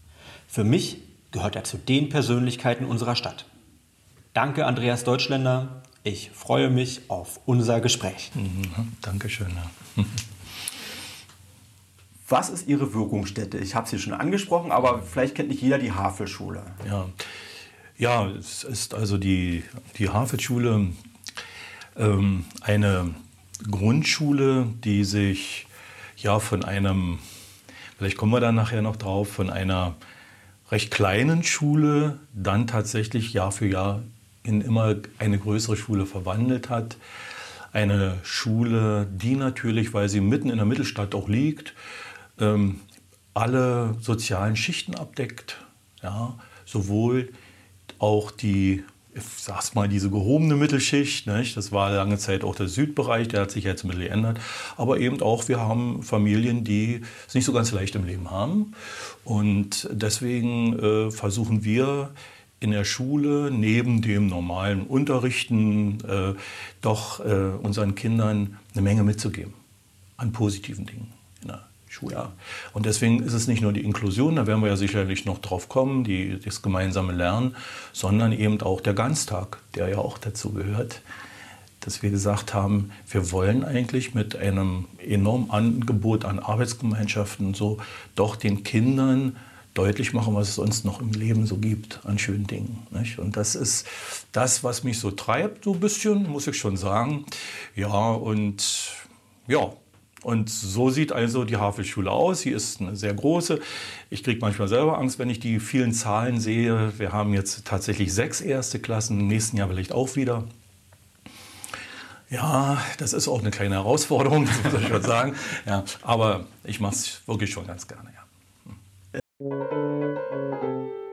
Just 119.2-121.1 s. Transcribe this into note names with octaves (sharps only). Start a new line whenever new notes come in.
C#3
B4 C#5
A#4 C5
D3 A4 B4
B4 C#5
A#4 C5
C#3 B4 C#5
G#4 A#4
C3 G4 A4